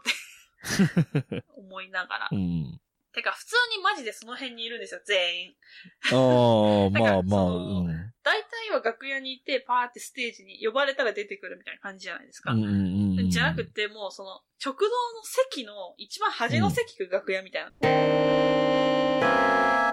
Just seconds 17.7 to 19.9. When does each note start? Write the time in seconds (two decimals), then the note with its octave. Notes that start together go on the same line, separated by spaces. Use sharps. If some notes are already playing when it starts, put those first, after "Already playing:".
17.83 D#3 C4 D4
19.21 F#2 A#3 C#4 B4 E5 G#5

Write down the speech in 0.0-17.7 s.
って 思いながらう。ん。てか、普通にマジでその辺にいるんですよ、全員。ああ、 まあまあ、うん。大体は楽屋にいて、パーってステージに呼ばれたら出てくるみたいな感じじゃないですか。うんうんうん。じゃなくて、もうその、食堂の席の一番端の席が楽屋みたいな。